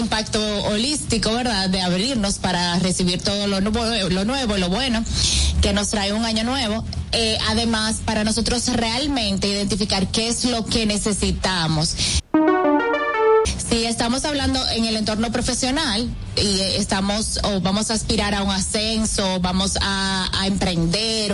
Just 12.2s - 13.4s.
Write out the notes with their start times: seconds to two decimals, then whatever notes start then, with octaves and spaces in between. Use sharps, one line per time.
12.34 D#4
12.48 F#4
12.64 D4
12.79 A#4
12.93 D5
13.14 A4